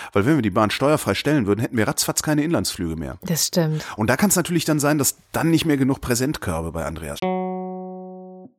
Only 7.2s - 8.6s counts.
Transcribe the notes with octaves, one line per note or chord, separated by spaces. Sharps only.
F#3